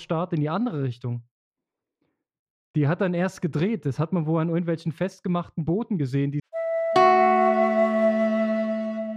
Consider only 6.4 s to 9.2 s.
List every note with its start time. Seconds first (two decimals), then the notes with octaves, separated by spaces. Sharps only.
6.53 E5
6.96 A3 F#4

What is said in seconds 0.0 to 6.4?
Start in die andere Richtung. Die hat dann erst gedreht. Das hat man wohl an irgendwelchen festgemachten Booten gesehen, die